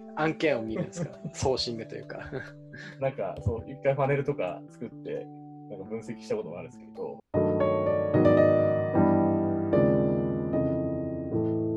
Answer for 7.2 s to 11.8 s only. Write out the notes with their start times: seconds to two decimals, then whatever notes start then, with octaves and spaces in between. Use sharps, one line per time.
7.34 G2 D#3 F#3 A3 D#5
7.60 C#5
7.86 D5
8.13 G#2 D#3 F#3 B3 D#5
8.25 D5
8.37 D#5
8.93 G2 E3 G3 B3
9.72 D#2 C#3 F3 G#3 C4 D5
10.52 F2 C#3 E3 D#5
11.32 A2 E3 A3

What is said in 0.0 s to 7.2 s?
案件を見るんですか、 ソーシングというか。なんか、そう、一回パネルとか作って、なんか分析したこともあるんですけど、